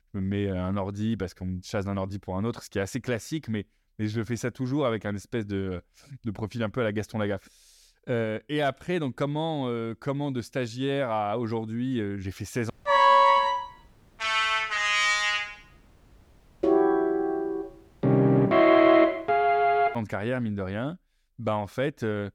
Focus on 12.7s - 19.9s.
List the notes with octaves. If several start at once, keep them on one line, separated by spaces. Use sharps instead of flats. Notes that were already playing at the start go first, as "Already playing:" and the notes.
C#5 A#5 B5
A3
G#3
E4 F#4 G4 C#5
C3 D#3 G3 C#4
E4 F#4 C#5 D#5 E5 C6
G#4 F5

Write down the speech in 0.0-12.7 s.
me mets un ordi parce qu'on me chasse d'un ordi pour un autre, ce qui est assez classique, mais, mais je fais ça toujours avec un espèce de, de profil un peu à la Gaston Lagaffe. Euh, et après, donc comment, euh, comment de stagiaire à aujourd'hui, euh, j'ai fait 16